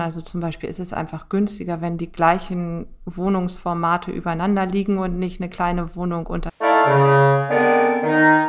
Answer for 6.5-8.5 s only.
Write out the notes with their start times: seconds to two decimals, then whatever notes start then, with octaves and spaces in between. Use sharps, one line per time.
6.61 A3 D#4 E4 A4 D5 F5
6.87 C#3
7.50 D3 G#3 B3 C4 A#4 D5
8.04 D#3 D#4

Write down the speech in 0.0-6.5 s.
Also zum Beispiel ist es einfach günstiger, wenn die gleichen Wohnungsformate übereinander liegen und nicht eine kleine Wohnung unter